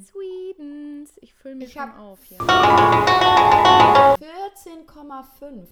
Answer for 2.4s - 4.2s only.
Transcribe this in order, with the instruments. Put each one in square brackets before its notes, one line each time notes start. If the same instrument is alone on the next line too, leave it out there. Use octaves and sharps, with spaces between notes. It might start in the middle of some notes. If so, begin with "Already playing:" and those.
Already playing: [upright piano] D6
[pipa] F#4 [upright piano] F6
[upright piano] D6
[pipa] G#3
[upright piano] B5
[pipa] G#3 [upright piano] C#6
[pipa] G#3 [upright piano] B5
[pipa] F#4
[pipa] F#4 [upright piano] A5
[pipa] G#3 [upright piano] B5
[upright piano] A5
[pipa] G#3
[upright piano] B5
[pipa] F#4 [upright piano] A5
[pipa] G#3 [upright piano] B5
[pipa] C#4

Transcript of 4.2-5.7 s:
14,5.